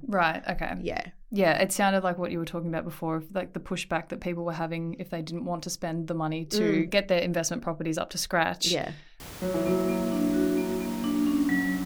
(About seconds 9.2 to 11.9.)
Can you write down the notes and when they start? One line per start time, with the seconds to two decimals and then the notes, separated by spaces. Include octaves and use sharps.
9.42 F#3 F#4
9.54 E3
9.66 F#3 A#3
9.89 A#3
10.12 D4
10.34 F#4
10.57 A#3
10.81 A#3
11.04 D4
11.27 C#4
11.49 F#3